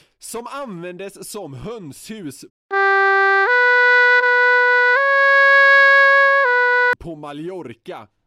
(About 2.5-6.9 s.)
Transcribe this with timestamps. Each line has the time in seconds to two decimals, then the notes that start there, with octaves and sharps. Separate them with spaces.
2.72 G4
3.47 B4
4.21 B4
4.96 C#5
6.45 B4